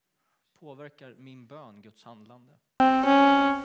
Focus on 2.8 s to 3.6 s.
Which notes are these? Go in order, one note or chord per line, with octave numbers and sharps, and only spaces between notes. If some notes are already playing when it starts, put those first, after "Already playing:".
Already playing: C4
C#4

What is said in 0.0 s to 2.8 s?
Påverkar min bön Guds handlande?